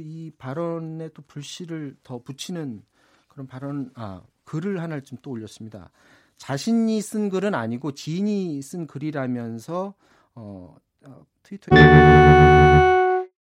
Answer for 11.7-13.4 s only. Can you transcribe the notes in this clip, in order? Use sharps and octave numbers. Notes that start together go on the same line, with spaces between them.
D#2 D3 F#4 A6